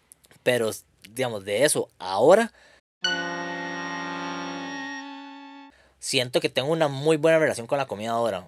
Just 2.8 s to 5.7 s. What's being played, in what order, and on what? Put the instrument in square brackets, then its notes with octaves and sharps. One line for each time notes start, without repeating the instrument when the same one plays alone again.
[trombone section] G2 F3 [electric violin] C#4 A5 [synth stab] F#6 [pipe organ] A#6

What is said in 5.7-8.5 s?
siento que tengo una muy buena relación con la comida ahora.